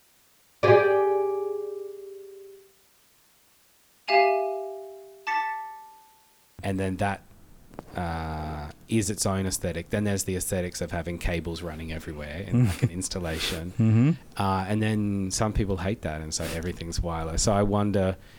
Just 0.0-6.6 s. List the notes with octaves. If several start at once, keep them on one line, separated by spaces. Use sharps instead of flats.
G4 G#4 D5
G4 E5 F5 G#5 D#7 F7
A5 D6 A6 B6 C#7